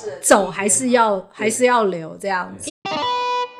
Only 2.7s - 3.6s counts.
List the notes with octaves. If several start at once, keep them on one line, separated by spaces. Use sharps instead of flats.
G4
D#4
D4
B4